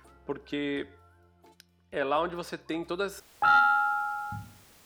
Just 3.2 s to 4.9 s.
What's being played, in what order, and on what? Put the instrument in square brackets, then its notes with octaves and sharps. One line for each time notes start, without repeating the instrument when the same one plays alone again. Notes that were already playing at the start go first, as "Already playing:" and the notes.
[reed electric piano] G#5 E6 F6